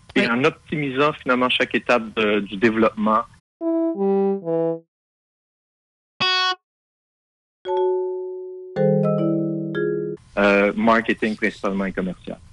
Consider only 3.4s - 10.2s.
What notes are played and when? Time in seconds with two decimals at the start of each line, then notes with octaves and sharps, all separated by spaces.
3.61 E4
3.96 G3
4.45 E3
6.22 F#4
7.65 F#4 C#5 A5
7.77 F#4
8.76 D#3 G3 G#4 A4 C5
9.03 D#5 E6
9.18 E4 D5
9.75 F4 G#4 G#6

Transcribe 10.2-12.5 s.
euh, marketing principalement et commercial.